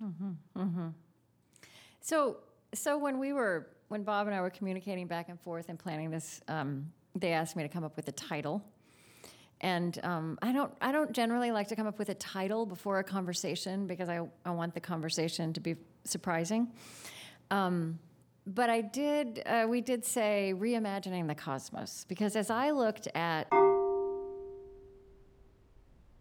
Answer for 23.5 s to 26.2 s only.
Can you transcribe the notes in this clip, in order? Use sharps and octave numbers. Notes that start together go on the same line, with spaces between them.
C#4 F4 G4 F5 A#5 D6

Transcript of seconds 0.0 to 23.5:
Mm-hmm, mm-hmm. So, so when we were, when Bob and I were communicating back and forth and planning this, um, they asked me to come up with a title and um, I don't I don't generally like to come up with a title before a conversation because I, I want the conversation to be surprising. Um, but I did uh, we did say reimagining the cosmos because as I looked at